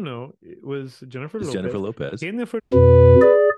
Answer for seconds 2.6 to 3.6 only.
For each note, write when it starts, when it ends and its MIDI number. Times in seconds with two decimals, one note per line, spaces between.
2.74 3.15 41
2.74 3.15 47
2.74 3.33 71
3.22 3.50 68
3.22 3.50 74